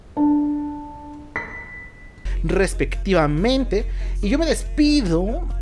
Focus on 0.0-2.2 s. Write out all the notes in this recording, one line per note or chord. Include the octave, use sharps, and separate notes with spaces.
D4
B6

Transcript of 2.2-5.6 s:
respectivamente. Y yo me despido,